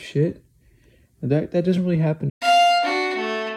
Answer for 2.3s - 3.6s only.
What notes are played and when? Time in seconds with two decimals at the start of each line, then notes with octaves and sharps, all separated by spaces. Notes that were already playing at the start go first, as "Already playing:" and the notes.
2.42 F5
2.82 D4 F#4
3.15 A3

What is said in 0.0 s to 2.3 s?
shit? that that doesn't really happen